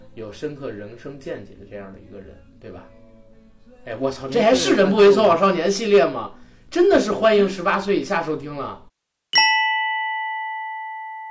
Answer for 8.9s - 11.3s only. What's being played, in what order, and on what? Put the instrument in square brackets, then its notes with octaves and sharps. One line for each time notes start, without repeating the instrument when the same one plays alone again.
[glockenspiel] A5 B6 F#7